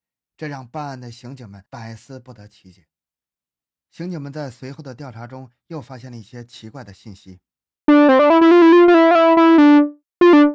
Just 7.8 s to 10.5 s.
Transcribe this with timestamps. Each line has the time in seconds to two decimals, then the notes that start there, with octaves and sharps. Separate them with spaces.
7.88 D4
8.09 C4
8.19 D4
8.30 E4
8.41 E4
8.51 F4
8.62 E4
8.72 F4
8.88 F4
8.94 E4
9.11 F4
9.15 E4
9.37 E4
9.58 D4
10.21 F4
10.33 D4